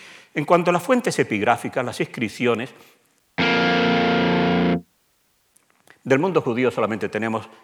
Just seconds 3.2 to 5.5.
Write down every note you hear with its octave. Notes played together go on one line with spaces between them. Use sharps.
F2 A#3